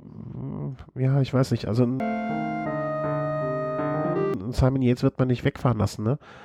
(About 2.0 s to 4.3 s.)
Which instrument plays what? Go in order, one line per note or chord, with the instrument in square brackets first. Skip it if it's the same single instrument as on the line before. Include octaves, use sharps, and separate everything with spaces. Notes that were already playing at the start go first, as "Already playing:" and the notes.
Already playing: [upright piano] A3 C4 [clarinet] F5
[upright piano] D#3
[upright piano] D3 [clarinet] D#5
[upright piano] D3
C3
D3
D#3
F3
[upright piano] G3 [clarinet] G4